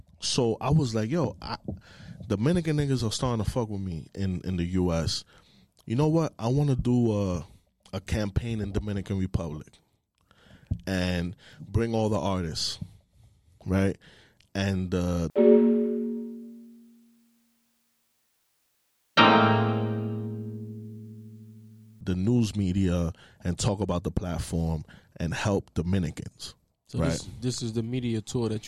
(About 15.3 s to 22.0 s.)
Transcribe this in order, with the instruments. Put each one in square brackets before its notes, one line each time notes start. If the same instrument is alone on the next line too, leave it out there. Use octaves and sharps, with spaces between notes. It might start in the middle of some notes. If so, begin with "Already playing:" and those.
[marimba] A#3 F#4 G#4 D5
[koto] A2 G#3 A#3 C4 G5 A#5